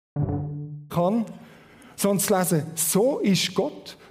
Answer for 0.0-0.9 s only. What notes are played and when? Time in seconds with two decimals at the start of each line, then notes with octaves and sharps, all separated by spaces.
0.16 D3
0.22 G2
0.28 D3